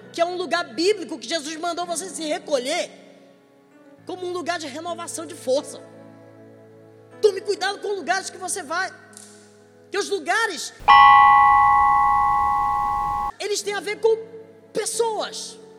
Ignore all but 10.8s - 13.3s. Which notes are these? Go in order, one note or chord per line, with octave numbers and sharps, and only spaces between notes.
G#5 A#5 C6 C#6 B6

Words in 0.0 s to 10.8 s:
que é um lugar bíblico que Jesus mandou você se recolher, como um lugar de renovação de força. Tome cuidado com lugares que você vai, que os lugares